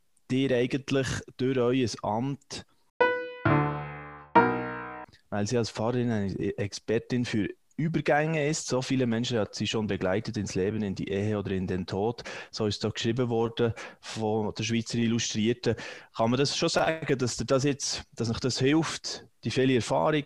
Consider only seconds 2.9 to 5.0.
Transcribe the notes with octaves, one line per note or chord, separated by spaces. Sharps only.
B4
D2 D3
B1 B2 A#4